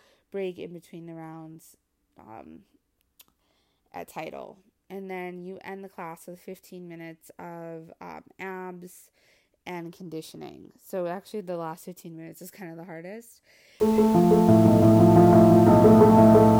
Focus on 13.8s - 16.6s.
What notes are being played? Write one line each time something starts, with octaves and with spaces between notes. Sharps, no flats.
A3
A3
F3
A3
A2
B1
A2
F3
F3
A2
F3
B1
A3
A3
A2
A3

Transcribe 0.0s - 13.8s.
break in between the rounds um, at title. And then you end the class with 15 minutes of um, abs and conditioning. So actually, the last 15 minutes is kind of the hardest.